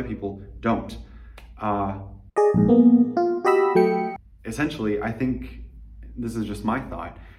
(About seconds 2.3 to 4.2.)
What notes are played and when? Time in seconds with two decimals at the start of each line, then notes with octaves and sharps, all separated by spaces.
2.36 G#4 D5 D#5
2.54 A#1 G#2
2.68 A#3 B3
3.17 F4
3.45 F#4 G4 D#5 B5 E6
3.75 F#3 A3 G5 C#7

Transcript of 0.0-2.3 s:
people don't? Uh,